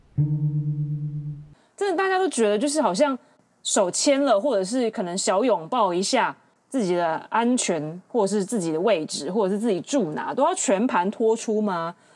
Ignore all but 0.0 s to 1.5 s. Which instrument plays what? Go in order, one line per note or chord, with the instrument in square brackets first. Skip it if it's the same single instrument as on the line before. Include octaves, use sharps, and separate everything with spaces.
[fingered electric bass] D3 D#3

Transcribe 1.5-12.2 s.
真的，大家都觉得就是好像手牵了，或者是可能小拥抱一下。自己的安全，或者是自己的位置，或者是自己住哪，都要全盘托出吗？